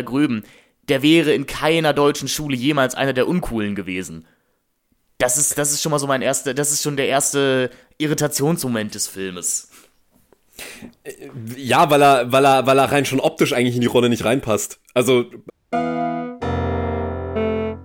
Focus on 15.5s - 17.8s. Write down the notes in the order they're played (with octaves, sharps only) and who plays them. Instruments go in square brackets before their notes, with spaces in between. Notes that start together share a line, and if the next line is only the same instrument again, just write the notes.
[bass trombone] E3 [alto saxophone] B3 [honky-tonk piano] F5
[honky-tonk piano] F1 [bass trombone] C3 [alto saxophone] A#3
[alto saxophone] A3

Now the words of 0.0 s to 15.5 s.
Gröben, der wäre in keiner deutschen Schule jemals einer der Uncoolen gewesen. Das ist, das ist schon mal so mein erster, das ist schon der erste Irritationsmoment des Filmes. Ja, weil er, weil er, weil er rein schon optisch eigentlich in die Rolle nicht reinpasst. Also